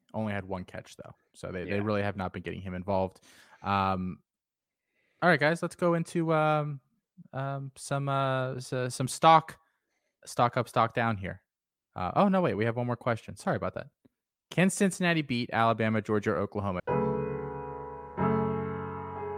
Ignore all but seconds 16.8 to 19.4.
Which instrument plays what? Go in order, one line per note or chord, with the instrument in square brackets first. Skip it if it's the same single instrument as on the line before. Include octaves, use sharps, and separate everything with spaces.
[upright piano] D2 C#3 F#3 A3 G#4 B4
F#2 C#3 F#3 A3 G#4
G#4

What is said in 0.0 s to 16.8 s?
Only had one catch though, so they, yeah. they really have not been getting him involved. Um, all right, guys, let's go into um, um, some uh, some stock stock up, stock down here. Uh, oh no, wait, we have one more question. Sorry about that. Can Cincinnati beat Alabama, Georgia, or Oklahoma?